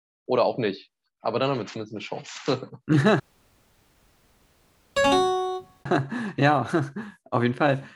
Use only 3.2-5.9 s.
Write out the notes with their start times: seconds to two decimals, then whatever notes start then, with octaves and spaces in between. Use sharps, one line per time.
4.97 C#5
5.04 C#4
5.12 F#4